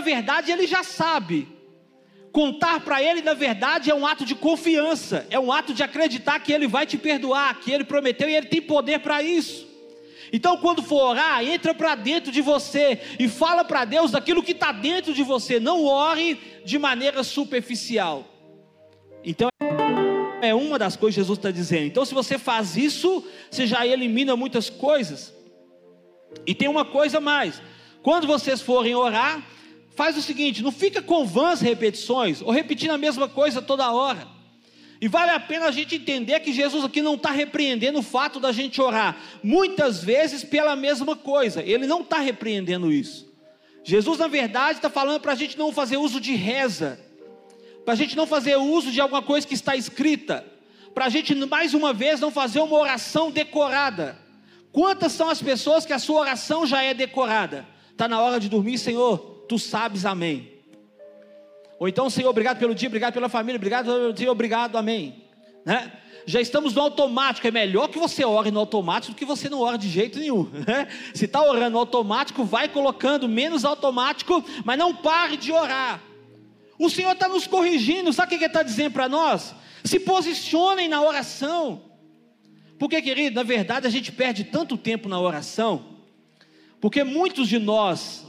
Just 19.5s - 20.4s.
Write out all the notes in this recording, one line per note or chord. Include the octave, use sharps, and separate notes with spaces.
D4
D#3
A4
B3
G4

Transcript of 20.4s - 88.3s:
é uma das coisas que Jesus está dizendo. Então, se você faz isso, você já elimina muitas coisas. E tem uma coisa mais: quando vocês forem orar, faz o seguinte: não fica com vãs repetições ou repetindo a mesma coisa toda hora. E vale a pena a gente entender que Jesus aqui não está repreendendo o fato da gente orar, muitas vezes pela mesma coisa, ele não está repreendendo isso. Jesus, na verdade, está falando para a gente não fazer uso de reza, para a gente não fazer uso de alguma coisa que está escrita, para a gente, mais uma vez, não fazer uma oração decorada. Quantas são as pessoas que a sua oração já é decorada? Está na hora de dormir, Senhor, tu sabes, amém. Ou então, Senhor, obrigado pelo dia, obrigado pela família, obrigado dia, obrigado, amém. Né? Já estamos no automático. É melhor que você ore no automático do que você não ore de jeito nenhum. Né? Se está orando no automático, vai colocando menos automático, mas não pare de orar. O Senhor está nos corrigindo. Sabe o que Ele está dizendo para nós? Se posicionem na oração. Porque, querido, na verdade a gente perde tanto tempo na oração, porque muitos de nós,